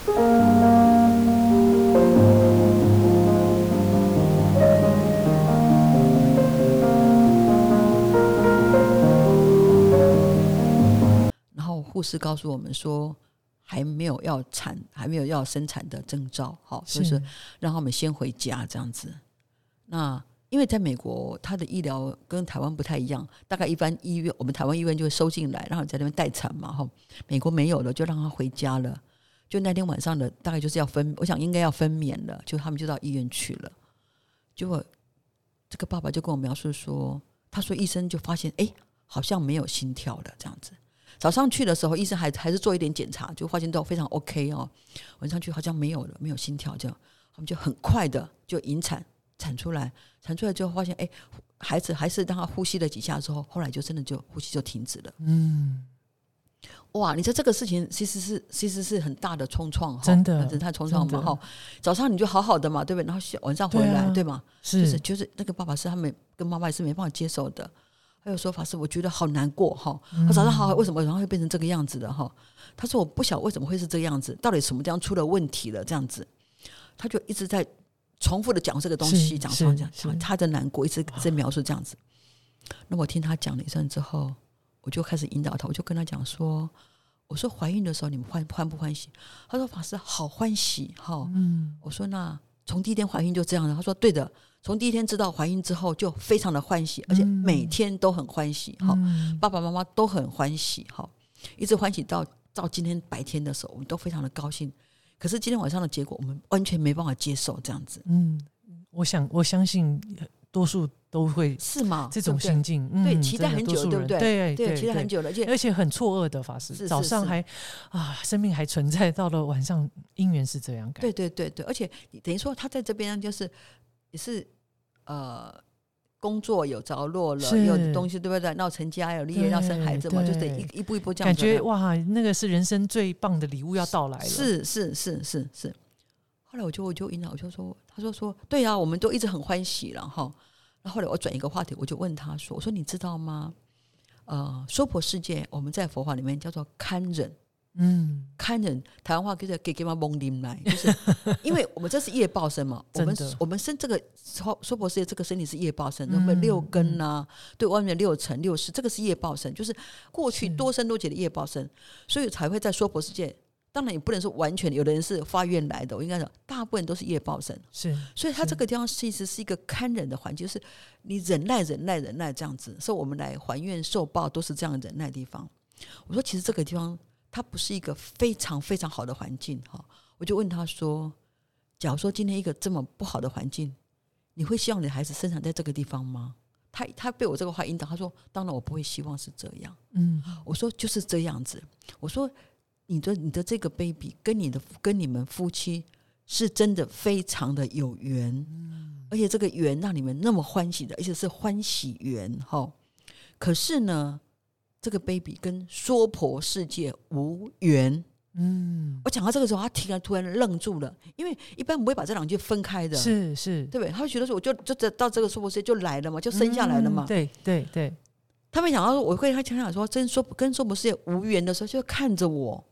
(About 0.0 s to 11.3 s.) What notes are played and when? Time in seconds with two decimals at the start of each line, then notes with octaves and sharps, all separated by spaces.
0.08 G#4
0.17 A#3 A#4
0.39 G2
0.62 A#3
0.84 G2
1.06 A#3
1.27 A#3
1.50 G3
1.72 A#3
1.95 F3 C5
2.16 G#2
2.38 F3
2.60 G#3
2.82 G#2
3.04 F3
3.26 G#3
3.50 F3
3.71 G2
3.93 G2
4.16 D#3
4.38 G2
4.55 C#5
4.60 G#3 D#5
4.82 G#3
5.04 G#3
5.26 D#3
5.48 A#3
5.70 D#3
5.93 C3
6.15 C3
6.37 C3 C5
6.60 C3
6.82 A#3
7.04 A#3
7.26 A#2
7.48 G#3
7.70 G#3
7.91 A#2
8.14 G#3 A#4
8.37 G#3
8.44 A#4
8.59 A#2
8.73 C5
8.81 A#2
9.02 D#3
9.25 G3
9.46 G3
9.69 G2
9.92 G2 C#5
10.13 D#3
10.35 D#3
10.58 A#3
10.80 G#2
11.02 G#2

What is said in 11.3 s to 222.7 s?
然后护士告诉我们说。”还没有要产，还没有要生产的征兆，好，就是让他们先回家这样子。那因为在美国，他的医疗跟台湾不太一样，大概一般医院，我们台湾医院就会收进来，然后在那边待产嘛，哈。美国没有了，就让他回家了。就那天晚上的，大概就是要分，我想应该要分娩了，就他们就到医院去了。结果这个爸爸就跟我描述说，他说医生就发现，哎，好像没有心跳了，这样子。早上去的时候，医生还还是做一点检查，就发现都非常 OK 哦。晚上去好像没有了，没有心跳，这样他们就很快的就引产产出来，产出来之后发现，哎，孩子还是让他呼吸了几下之后，后来就真的就呼吸就停止了。嗯，哇，你说这个事情其实是其实是很大的冲创，真的，真太冲创嘛哈。早上你就好好的嘛，对不对？然后晚上回来，对吗？是，就是就是那个爸爸是他们跟妈妈也是没办法接受的。还有说法是，我觉得好难过哈。他早上好好，为什么然后会变成这个样子的哈？他说我不晓为什么会是这个样子，到底什么地方出了问题了？这样子，他就一直在重复的讲这个东西，讲讲讲，他的难过一直在描述这样子。那我听他讲了一阵之后，我就开始引导他，我就跟他讲说：“我说怀孕的时候你们欢欢不欢喜？”他说：“法师好欢喜哈。”嗯，我说那。从第一天怀孕就这样的，他说对的。从第一天知道怀孕之后，就非常的欢喜，而且每天都很欢喜。哈，爸爸妈妈都很欢喜。哈，一直欢喜到到今天白天的时候，我们都非常的高兴。可是今天晚上的结果，我们完全没办法接受这样子。嗯，我想我相信。多数都会是吗？这种心境，对，期待很久，对不对？对对，期待很久了，而且而且很错愕的法师，早上还啊，生命还存在，到了晚上，姻缘是这样。对对对对，而且等于说他在这边就是也是呃，工作有着落了，有东西对不对？闹成家有立业要生孩子嘛，就得一一步一步这样。感觉哇，那个是人生最棒的礼物要到来了。是是是是是。后来我就我就引导，我就说，他说说对啊，我们都一直很欢喜了哈。那后来我转一个话题，我就问他说：“我说你知道吗？呃，娑婆世界我们在佛法里面叫做堪忍。”嗯，堪忍台湾话叫做给给妈蒙林来，就是因为我们这是业报身嘛， 我们我们生这个娑娑婆世界这个身体是业报身，那么六根呐，对外面六尘六识，这个是业报身，就是过去多生多劫的业报身，所以才会在娑婆世界。当然也不能说完全，有的人是发愿来的，我应该说大部分都是业报生，是，所以他这个地方其实是一个看人的环境，就是你忍耐忍耐忍耐这样子，所以我们来还愿受报都是这样忍耐的地方。我说其实这个地方。它不是一个非常非常好的环境哈，我就问他说：“假如说今天一个这么不好的环境，你会希望你的孩子生长在这个地方吗？”他他被我这个话引导，他说：“当然我不会希望是这样。”嗯，我说就是这样子。我说 你的你的这个 baby 跟你的跟你们夫妻 是真的非常的有缘，嗯，而且这个缘让你们那么欢喜的，而且是欢喜缘哈。可是呢？这个 baby 跟娑婆世界无缘。嗯，我讲到这个时候，他突然突然愣住了，因为一般不会把这两句分开的，是是，对不对？他会觉得说，我就就到这个娑婆世界就来了嘛，就生下来了嘛。对对对，他没想到我会他想想说，真说跟娑婆世界无缘的时候，就看着我。